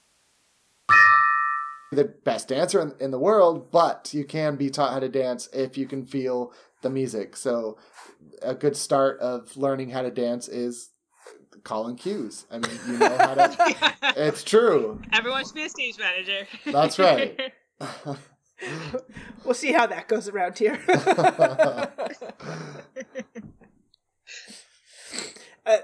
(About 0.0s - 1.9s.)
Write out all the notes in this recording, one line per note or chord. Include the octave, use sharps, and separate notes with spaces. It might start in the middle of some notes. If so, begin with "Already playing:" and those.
D6 E6 A6 A#6 D#7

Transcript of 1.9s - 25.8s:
the best dancer in, in the world, but you can be taught how to dance if you can feel the music. So a good start of learning how to dance is calling cues. I mean, you know how to it's true. Everyone should be a stage manager. That's right. We'll see how that goes around here. uh,